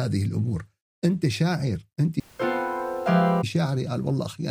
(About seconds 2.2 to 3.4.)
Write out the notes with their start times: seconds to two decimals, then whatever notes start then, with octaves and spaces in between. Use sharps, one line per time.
2.39 B3 C4 F4 A4 C5
3.06 F3 G#3 G4 B4 E5 F5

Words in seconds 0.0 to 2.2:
هذه الأمور. أنت شاعر أنت